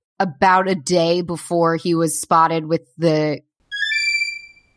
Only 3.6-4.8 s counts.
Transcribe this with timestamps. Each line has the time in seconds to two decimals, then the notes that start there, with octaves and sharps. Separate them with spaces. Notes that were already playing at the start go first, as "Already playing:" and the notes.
3.71 G#6
3.81 A6
3.91 D7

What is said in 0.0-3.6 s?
about a day before he was spotted with the